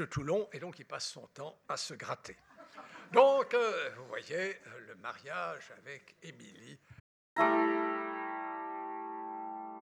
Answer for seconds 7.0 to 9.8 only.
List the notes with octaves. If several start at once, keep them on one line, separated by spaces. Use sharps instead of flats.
G3 A3 E4 A#5